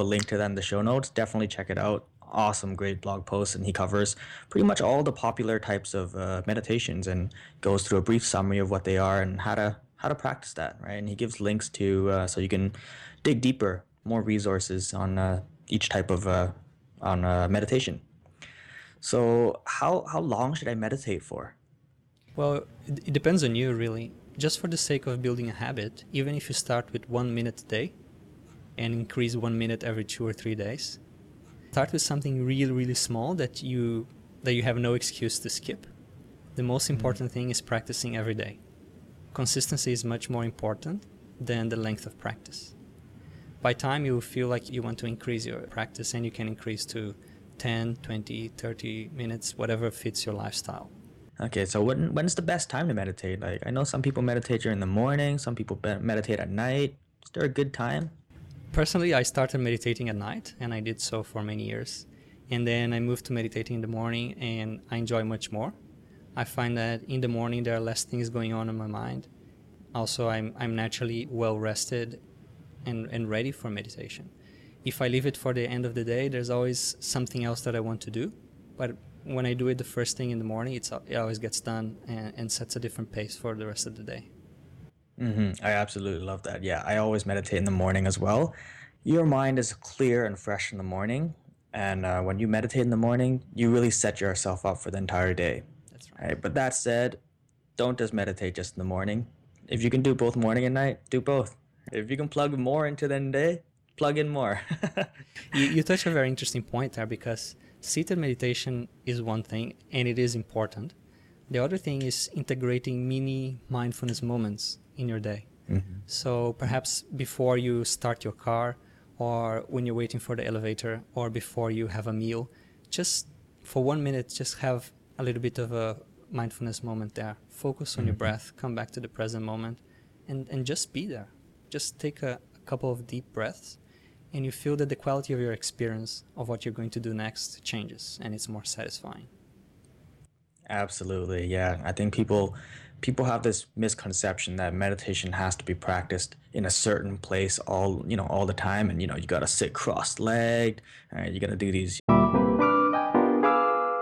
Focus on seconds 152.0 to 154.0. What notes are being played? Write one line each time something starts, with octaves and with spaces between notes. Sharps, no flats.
D2 A#2 G3 E5 B5 D6
C2 C3 A#3 G4 B4
D4 B4 D6 F6
D#5 G5 G#5
B3 D4 F4 G4 A#4
G#4 B4 F5 D6 E6 F6